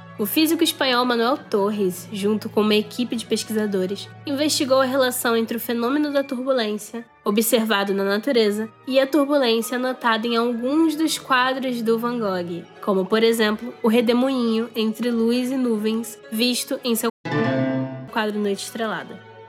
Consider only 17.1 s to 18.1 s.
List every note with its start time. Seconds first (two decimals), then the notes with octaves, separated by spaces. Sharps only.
17.25 E3
17.31 D3
17.38 A2
17.44 C3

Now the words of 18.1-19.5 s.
quadro Noite Estrelada